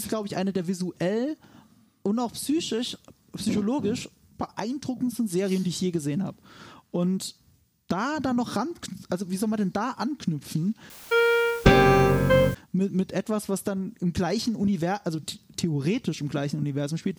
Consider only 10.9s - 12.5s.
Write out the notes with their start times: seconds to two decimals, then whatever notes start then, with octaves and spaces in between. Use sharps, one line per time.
11.11 A#4
11.66 F#1 F#2 C3 G4
12.29 C5